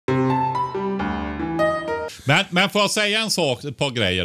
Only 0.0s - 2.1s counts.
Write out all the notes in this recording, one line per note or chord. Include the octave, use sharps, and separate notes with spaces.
C3
A5
B5
G3
D2
E3
D#5
A#4